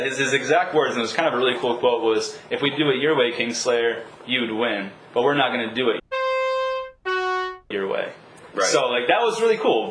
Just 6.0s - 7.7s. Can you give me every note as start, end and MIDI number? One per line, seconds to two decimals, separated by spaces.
6.12 6.86 72
7.05 7.52 66